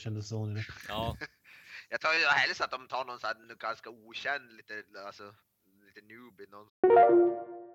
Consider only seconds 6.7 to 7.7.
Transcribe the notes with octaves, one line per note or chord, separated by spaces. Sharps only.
F#4
A#4
F5
D5
F4